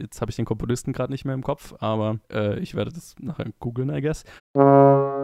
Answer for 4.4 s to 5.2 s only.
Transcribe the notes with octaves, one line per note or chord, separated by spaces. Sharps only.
C#3